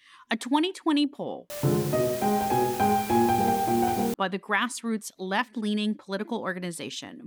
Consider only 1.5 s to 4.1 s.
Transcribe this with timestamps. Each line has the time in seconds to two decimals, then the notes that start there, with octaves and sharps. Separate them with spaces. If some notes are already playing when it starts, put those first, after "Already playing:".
Already playing: D5
1.63 D3 F3 G#3
1.92 B2 D#5
2.22 G#3 G5
2.41 G5
2.50 B2 G#5
2.80 G#3 G5
3.09 A#2 G#5
3.29 G5
3.38 G3 A#3
3.48 G5
3.67 A#2 G5
3.82 F#5
3.87 G5
3.97 G3 A#3